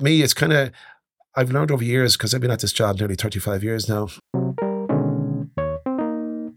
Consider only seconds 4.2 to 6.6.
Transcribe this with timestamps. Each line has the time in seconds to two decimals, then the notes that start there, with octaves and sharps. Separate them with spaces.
4.34 C3 F#3
4.58 G3 A#4
4.89 B2 D3 D#3 G#3 C#4
5.57 D#2 C#5
5.86 C4
5.99 A#3 D#4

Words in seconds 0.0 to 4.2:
Me, it's kind of I've learned over years because I've been at this job nearly thirty five years now,